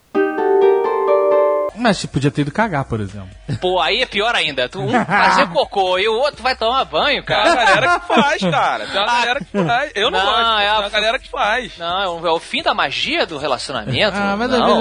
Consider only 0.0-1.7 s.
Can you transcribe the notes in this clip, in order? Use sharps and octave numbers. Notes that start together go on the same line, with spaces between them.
D#4 G4
F#4 A4
G4 A#4
A4 C5
A#4 D5
A4 C5